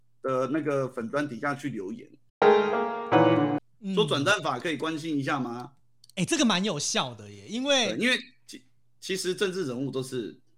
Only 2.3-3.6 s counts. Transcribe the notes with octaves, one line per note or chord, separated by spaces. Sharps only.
G#3 A3 A#4 G5
A#3
A#2 D#3 E3 B4 C#5 F#5
D3